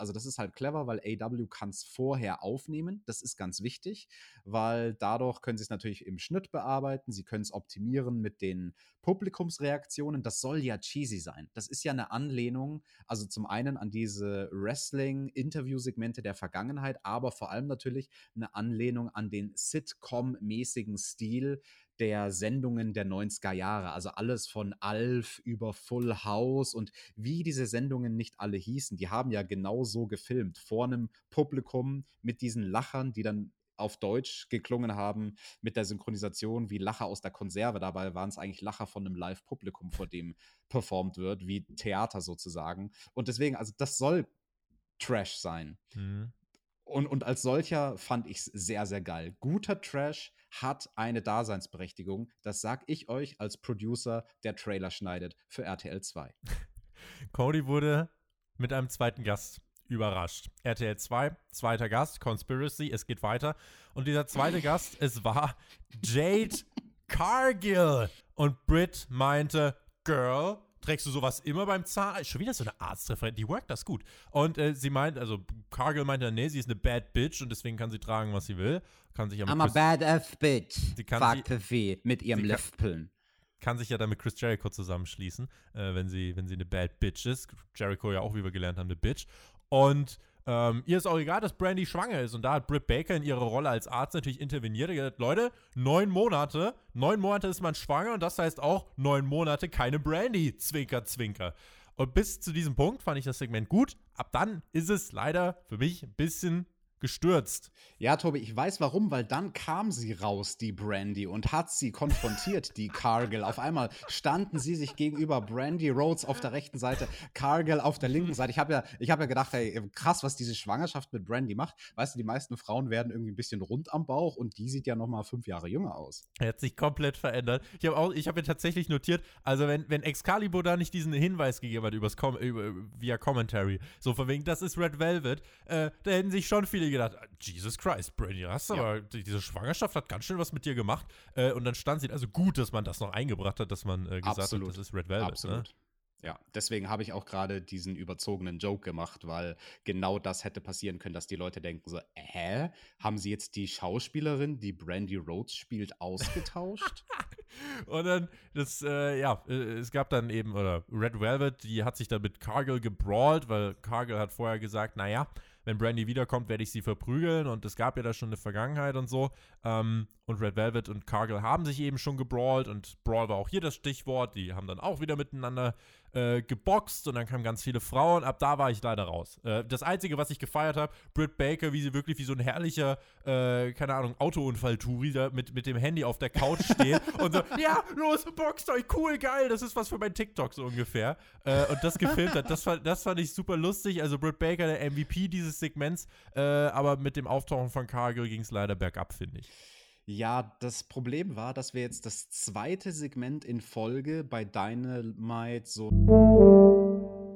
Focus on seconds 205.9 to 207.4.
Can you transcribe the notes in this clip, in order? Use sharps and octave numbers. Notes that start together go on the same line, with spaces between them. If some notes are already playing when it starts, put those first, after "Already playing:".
Already playing: G1 G2 E3
A3
G3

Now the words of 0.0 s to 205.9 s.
Also das ist halt clever, weil AW kann es vorher aufnehmen. Das ist ganz wichtig, weil dadurch können sie es natürlich im Schnitt bearbeiten, sie können es optimieren mit den Publikumsreaktionen. Das soll ja cheesy sein. Das ist ja eine Anlehnung, also zum einen an diese Wrestling-Interview-Segmente der Vergangenheit, aber vor allem natürlich eine Anlehnung an den Sitcom-mäßigen Stil der Sendungen der 90er Jahre. Also alles von Alf über Full House und wie diese Sendungen nicht alle hießen. Die haben ja genau so gefilmt, vor einem Publikum mit diesen Lachern, die dann auf Deutsch geklungen haben mit der Synchronisation wie Lacher aus der Konserve. Dabei waren es eigentlich Lacher von einem Live-Publikum, vor dem performt wird, wie Theater sozusagen. Und deswegen, also das soll Trash sein. Mhm. Und, und als solcher fand ich es sehr, sehr geil. Guter Trash hat eine Daseinsberechtigung. Das sag ich euch als Producer, der Trailer schneidet für RTL 2. Cody wurde mit einem zweiten Gast überrascht. RTL 2, zweiter Gast, Conspiracy, es geht weiter. Und dieser zweite Gast, es war Jade Cargill. Und Britt meinte, Girl, trägst du sowas immer beim Zahn? Schon wieder so eine Arztreferentin, die workt das gut. Und äh, sie meint, also Cargill meinte, nee, sie ist eine bad bitch und deswegen kann sie tragen, was sie will. Kann sich aber I'm a badass bitch, sie kann fragte sie, mit ihrem Liftpillen kann sich ja dann mit Chris Jericho zusammenschließen, äh, wenn, sie, wenn sie eine Bad Bitch ist. Jericho ja auch, wie wir gelernt haben, eine Bitch. Und ähm, ihr ist auch egal, dass Brandy schwanger ist. Und da hat Britt Baker in ihrer Rolle als Arzt natürlich interveniert. Er gesagt, Leute, neun Monate, neun Monate ist man schwanger und das heißt auch neun Monate keine Brandy. Zwinker, zwinker. Und bis zu diesem Punkt fand ich das Segment gut. Ab dann ist es leider für mich ein bisschen gestürzt. Ja, Tobi, ich weiß warum, weil dann kam sie raus, die Brandy, und hat sie konfrontiert, die Cargill. Auf einmal standen sie sich gegenüber Brandy Rhodes auf der rechten Seite, Cargill auf der linken Seite. Ich habe ja, ich habe ja gedacht, hey, krass, was diese Schwangerschaft mit Brandy macht. Weißt du, die meisten Frauen werden irgendwie ein bisschen rund am Bauch und die sieht ja noch mal fünf Jahre jünger aus. Er hat sich komplett verändert. Ich habe auch, ich habe ja tatsächlich notiert, also wenn, wenn Excalibur da nicht diesen Hinweis gegeben hat übers Com über, via Commentary, so von wegen, das ist Red Velvet, äh, da hätten sich schon viele gedacht, Jesus Christ, Brady, hast ja. aber diese Schwangerschaft hat ganz schön was mit dir gemacht. Äh, und dann stand sie, also gut, dass man das noch eingebracht hat, dass man äh, gesagt Absolut. hat, das ist Red Velvet. Ne? Absolut. Ne? Ja, deswegen habe ich auch gerade diesen überzogenen Joke gemacht, weil genau das hätte passieren können, dass die Leute denken so, hä? Haben sie jetzt die Schauspielerin, die Brandy Rhodes spielt, ausgetauscht? und dann, das, äh, ja, äh, es gab dann eben, oder Red Velvet, die hat sich dann mit Cargill gebrawlt, weil Cargill hat vorher gesagt, naja, wenn Brandy wiederkommt, werde ich sie verprügeln und es gab ja da schon eine Vergangenheit und so. Ähm, und Red Velvet und Cargill haben sich eben schon gebrawlt und Brawl war auch hier das Stichwort. Die haben dann auch wieder miteinander äh, geboxt und dann kamen ganz viele Frauen. Ab da war ich leider raus. Äh, das Einzige, was ich gefeiert habe, Britt Baker, wie sie wirklich wie so ein herrlicher, äh, keine Ahnung, Autounfall-Touri da mit, mit dem Handy auf der Couch steht und so, ja, los, boxt euch, cool, geil, das ist was für mein TikTok so ungefähr. Äh, und das gefilmt hat, das, das fand ich super lustig. Also Britt Baker, der MVP dieses Segments, äh, aber mit dem Auftauchen von Cargill ging es leider bergab, finde ich. Ja, das Problem war, dass wir jetzt das zweite Segment in Folge bei Dynamite so